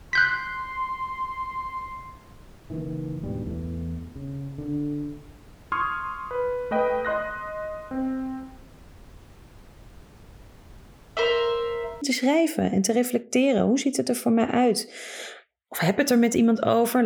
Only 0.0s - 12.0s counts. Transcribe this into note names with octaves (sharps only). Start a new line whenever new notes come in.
C6 F#6 G6 B6
F#1 D#3 E3
D2 G#2 B2 G3
E2 E3 A3
C#3
D3
C6 C#6 D#6 F6 G#6
B4
A3 B4 D#5 G5
D#5 C6 F#6 A#6
C4
A#4 C5 E5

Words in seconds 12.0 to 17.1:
te schrijven en te reflecteren. Hoe ziet het er voor mij uit? Of heb het er met iemand over?